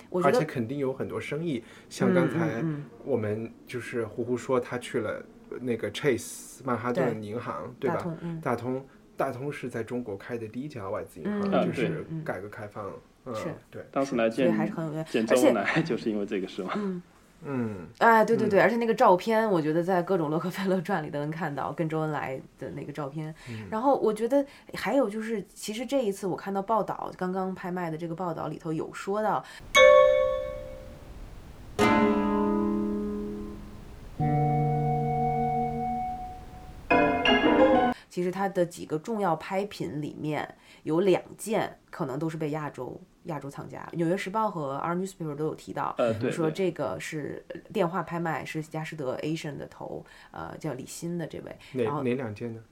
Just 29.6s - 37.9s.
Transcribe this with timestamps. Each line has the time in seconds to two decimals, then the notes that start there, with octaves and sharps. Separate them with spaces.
29.75 C5 D5 C#6 C#7
31.79 G#3 D4 E4
34.20 D3 A#3 F#5
36.90 F1 D4 B4 F5 G#6 D#7
37.07 F5
37.25 A#3 G#4 E5 G#6 C7 F7
37.43 D4 D#4 A#4 B4
37.59 C5 G#5
37.72 B3 F#5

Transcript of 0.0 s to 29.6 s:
我觉得而且肯定有很多生意，像刚才嗯我们就是呼呼说他去了 那个 Chase 曼哈顿银行，对吧？大通嗯。大通大通是在中国开的第一家外资银行，嗯。就是改革开放，嗯，是。对，当时来所以见还是很有缘，见周而且恩来， 就是因为这个事嘛。嗯，哎，对对对，而且那个照片，我觉得在各种洛克菲勒传里都能看到跟周恩来的那个照片。然后我觉得还有就是，其实这一次我看到报道，刚刚拍卖的这个报道里头有说到，